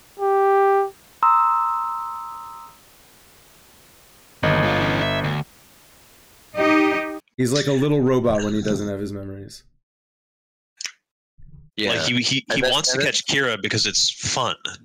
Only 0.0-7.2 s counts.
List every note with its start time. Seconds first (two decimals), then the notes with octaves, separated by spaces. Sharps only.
0.19 G4
1.23 A#5 C6 D#6 E6
4.43 G1 D#2 D#5
4.63 G#2 F4
4.78 E3 C#4
5.02 E5
5.24 D2
6.55 D#4 G4 D#5